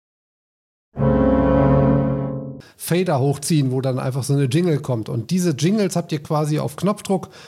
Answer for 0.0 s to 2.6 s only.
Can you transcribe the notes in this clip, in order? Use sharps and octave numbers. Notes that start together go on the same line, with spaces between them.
C2 F#2 C#3 A3 C4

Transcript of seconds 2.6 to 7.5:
Fader hochziehen, wo dann einfach so eine Jingle kommt. Und diese Jingles habt ihr quasi auf Knopfdruck.